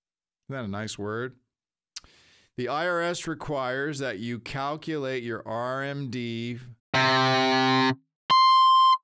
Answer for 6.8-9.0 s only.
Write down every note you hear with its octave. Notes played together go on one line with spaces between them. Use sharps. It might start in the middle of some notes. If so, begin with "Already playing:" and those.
C3
C6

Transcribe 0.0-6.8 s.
that a nice word? The IRS requires that you calculate your RMD